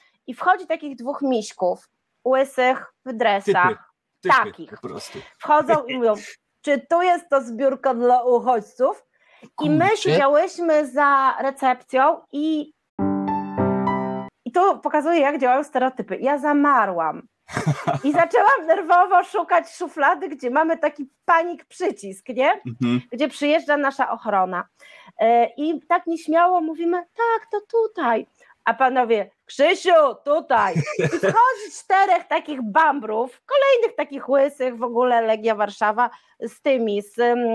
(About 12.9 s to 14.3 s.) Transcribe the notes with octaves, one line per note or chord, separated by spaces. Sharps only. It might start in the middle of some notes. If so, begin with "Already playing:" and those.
D3 G3
A5
C3 G3
B5